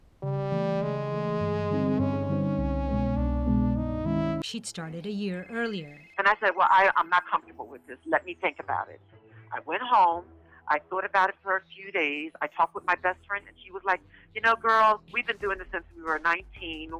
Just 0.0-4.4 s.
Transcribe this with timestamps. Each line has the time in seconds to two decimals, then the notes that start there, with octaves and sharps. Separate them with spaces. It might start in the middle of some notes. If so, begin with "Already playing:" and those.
0.23 C#3 G3
0.52 E3 A3
0.82 C#3 G#3
1.11 E3 A3
1.41 G2
1.70 D3 G3 C4 D#4
1.99 G2 C#4
2.29 D3 G3 C4 D#4
2.58 C2
2.88 B2 G#3 B3
3.17 C2 D4
3.47 B2 G#3 B3
3.76 G2 D#4
4.05 D#3 G#3 C#4 E4